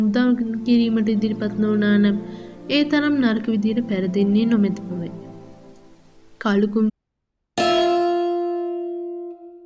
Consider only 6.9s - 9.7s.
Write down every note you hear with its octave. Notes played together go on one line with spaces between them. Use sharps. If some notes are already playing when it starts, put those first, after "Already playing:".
F4 E5